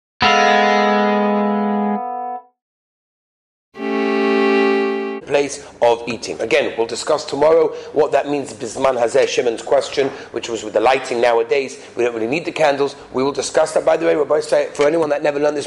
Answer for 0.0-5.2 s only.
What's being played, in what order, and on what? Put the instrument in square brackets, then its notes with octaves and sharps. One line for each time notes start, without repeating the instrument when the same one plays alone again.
[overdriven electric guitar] G#3 [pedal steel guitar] B3 A4 F5
[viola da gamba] A3 C#4 G4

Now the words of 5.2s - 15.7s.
place of eating. Again, we'll discuss tomorrow what that means. Bisman Hazeh Shimon's question, which was with the lighting nowadays, we don't really need the candles. We will discuss that, by the way Rabbi say, for anyone that never learned this